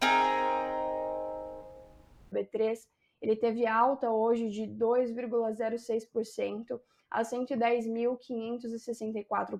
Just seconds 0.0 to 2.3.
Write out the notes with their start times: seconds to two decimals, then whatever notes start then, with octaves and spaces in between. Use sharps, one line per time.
0.02 C4 D#4 G#4 A#4